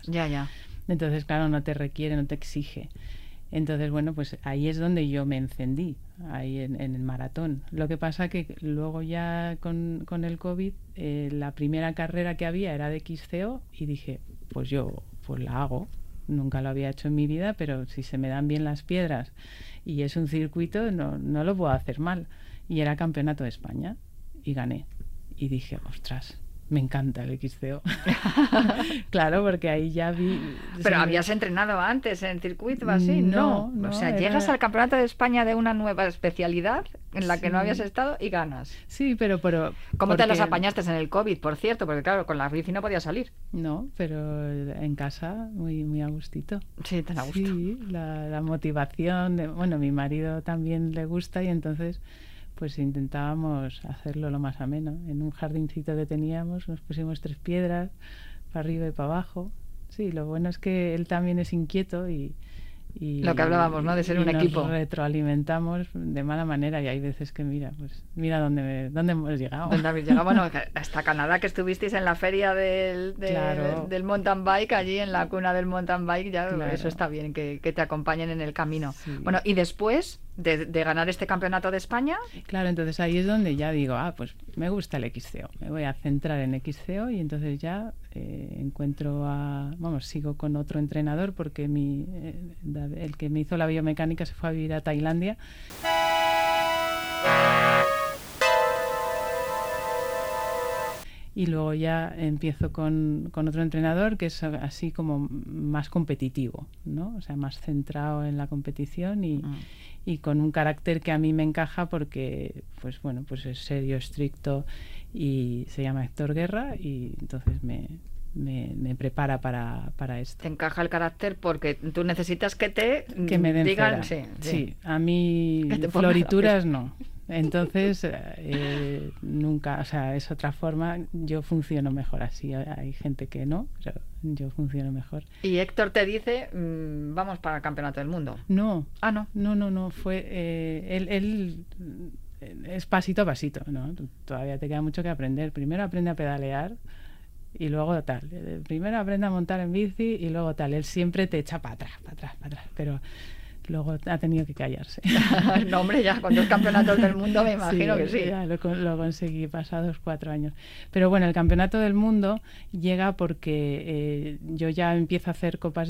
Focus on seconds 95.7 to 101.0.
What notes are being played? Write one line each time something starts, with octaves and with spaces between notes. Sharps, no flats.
E4 E5 F#5 G#5 B5
B2 E3 A#3 C#5 D#5
B4 C5 D#5 E5 A5 B5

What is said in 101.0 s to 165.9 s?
y luego ya empiezo con, con, otro entrenador que es así como más competitivo, ¿no? O sea, más centrado en la competición y, mm. y, con un carácter que a mí me encaja porque, pues bueno, pues es serio, estricto y se llama Héctor Guerra y entonces me, me, prepara para, para, esto. Te encaja el carácter porque tú necesitas que te que me digan, sí, sí, a mí florituras no. Entonces, eh, nunca, o sea, es otra forma. Yo funciono mejor así. Hay gente que no, pero yo funciono mejor. Y Héctor te dice, mm, vamos para el campeonato del mundo. No. Ah, no. No, no, no. Fue eh, él, él es pasito a pasito, ¿no? Todavía te queda mucho que aprender. Primero aprende a pedalear y luego tal. Eh, primero aprende a montar en bici y luego tal. Él siempre te echa para atrás, para atrás, para atrás. Pero luego ha tenido que callarse. no, hombre, ya con dos campeonatos del mundo me imagino que sí. Ya lo, conseguí pasados cuatro años. Pero bueno, el campeonato del mundo llega porque eh, yo ya empiezo a hacer Copas